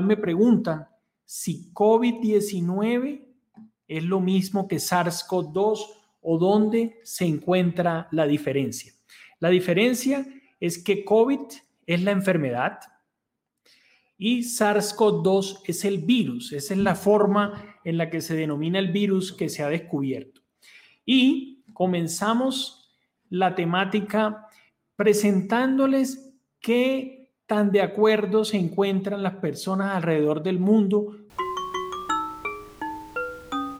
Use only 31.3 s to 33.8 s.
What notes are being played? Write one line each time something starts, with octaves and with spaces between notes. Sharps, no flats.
F#4 C6
C#6
F#4 C#6
D6
D#4 E6
G#4
D#4
B4
C#4 D#6